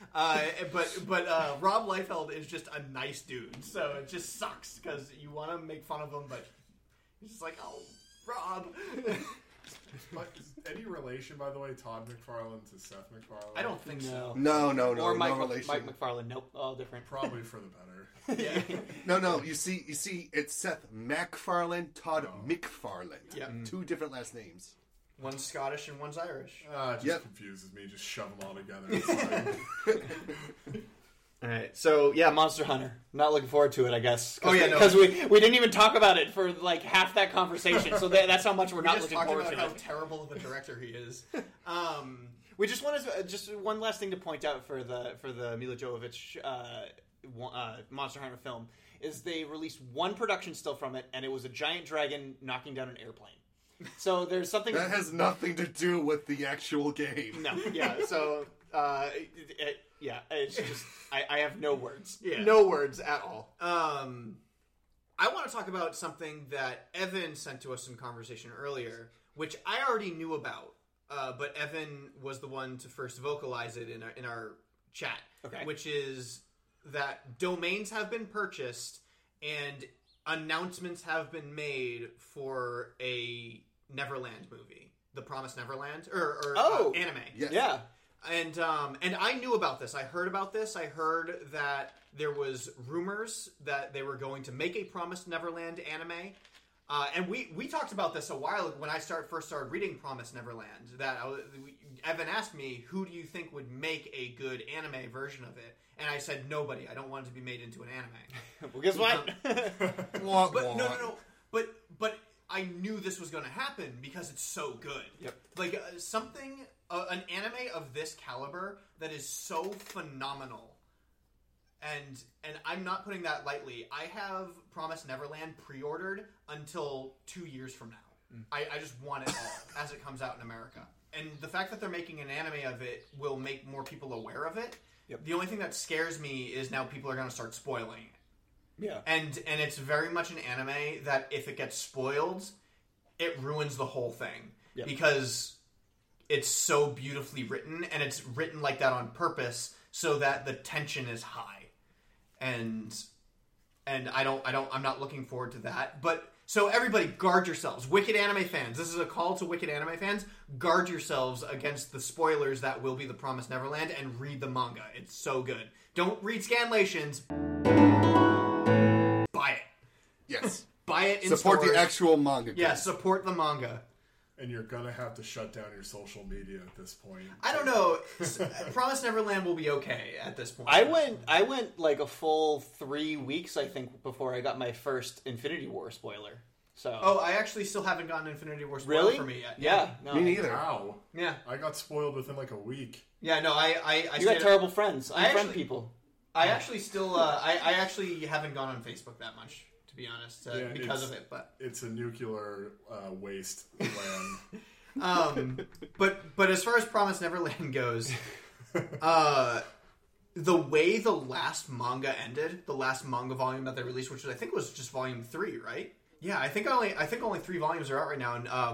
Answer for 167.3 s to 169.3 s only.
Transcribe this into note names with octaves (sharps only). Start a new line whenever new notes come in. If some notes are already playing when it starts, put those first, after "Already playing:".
Already playing: E2 D3 A3
G#2 E3 B3 D4
D4
E4
F#4
A2 E3 B3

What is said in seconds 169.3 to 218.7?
Buy it. Yes. Buy it in Support stores. the actual manga. Yeah, support the manga. And you're gonna have to shut down your social media at this point. I don't know. Promise Neverland will be okay at this point. I went I went like a full three weeks I think before I got my first Infinity War spoiler. So Oh, I actually still haven't gotten Infinity War spoiled really for me yet. Yeah, no. Me neither. How? yeah, I got spoiled within like a week. yeah. No, I, I, I You got terrible friends. I Unfriend actually- people. I actually still, uh, I, I actually haven't gone on Facebook that much, to be honest, uh, Yeah, because of it. But, It's a nuclear uh, waste land. um, but, but as far as Promise Neverland goes, uh, the way the last manga ended, the last manga volume that they released, which I think was just volume three, right? Yeah, I think only I think only three volumes are out right now, and uh,